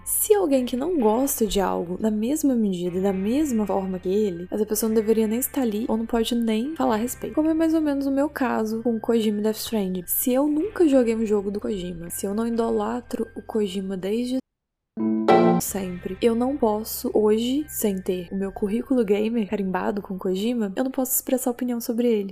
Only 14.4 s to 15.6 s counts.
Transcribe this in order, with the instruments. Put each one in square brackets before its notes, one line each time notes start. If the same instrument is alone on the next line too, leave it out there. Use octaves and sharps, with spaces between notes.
[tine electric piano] A3 E4
[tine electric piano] F3 A#3 F4 [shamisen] A4 E5 G5